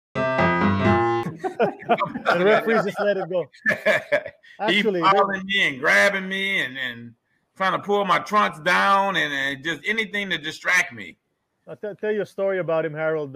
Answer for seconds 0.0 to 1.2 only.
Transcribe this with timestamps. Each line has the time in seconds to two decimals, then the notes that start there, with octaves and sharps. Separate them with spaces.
0.15 C3
0.38 F2
0.61 G2
0.79 C3
0.85 A#2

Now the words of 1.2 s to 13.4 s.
the referees just let it go. he Actually, following me and grabbing me and, and trying to pull my trunks down and, and just anything to distract me. I'll t- tell you a story about him, Harold.